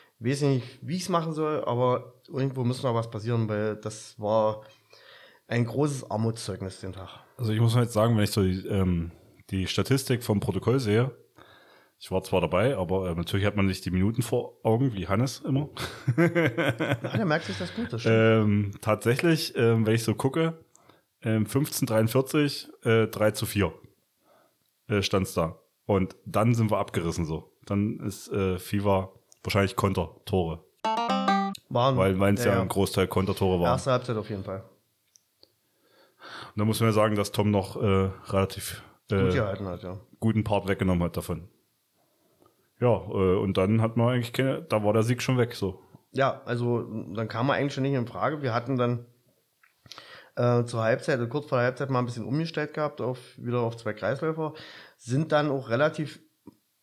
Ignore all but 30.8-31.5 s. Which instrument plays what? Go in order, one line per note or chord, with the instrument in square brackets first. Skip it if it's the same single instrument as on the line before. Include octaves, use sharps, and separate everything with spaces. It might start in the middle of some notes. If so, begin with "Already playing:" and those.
[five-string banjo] A3
A#3
[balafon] G3 [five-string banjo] C4
[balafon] G3 [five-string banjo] G4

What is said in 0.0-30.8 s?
Ich weiß nicht, wie ich es machen soll, aber irgendwo muss noch was passieren, weil das war ein großes Armutszeugnis den Tag. Also ich muss jetzt sagen, wenn ich so die, ähm, die Statistik vom Protokoll sehe, ich war zwar dabei, aber äh, natürlich hat man nicht die Minuten vor Augen, wie Hannes immer. ja, der merkt sich das gut, das ähm, tatsächlich, ähm, wenn ich so gucke, ähm, 1543, äh, 3 zu 4 äh, stand es da. Und dann sind wir abgerissen so. Dann ist äh, FIFA wahrscheinlich Kontertore.